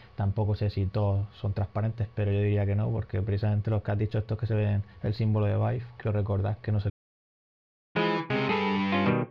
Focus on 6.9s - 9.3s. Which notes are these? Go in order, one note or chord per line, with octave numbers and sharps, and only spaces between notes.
E3 F3 G#3
C#2 C3 G#3
G2 G#4 A4 B4
C#4 F4
B2 D#3 G3